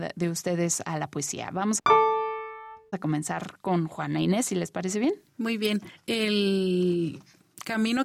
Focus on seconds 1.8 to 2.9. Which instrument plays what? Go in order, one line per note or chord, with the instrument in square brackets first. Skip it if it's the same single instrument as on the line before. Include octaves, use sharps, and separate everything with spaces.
[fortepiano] A4 D6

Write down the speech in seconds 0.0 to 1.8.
de ustedes a la poesía. Vamos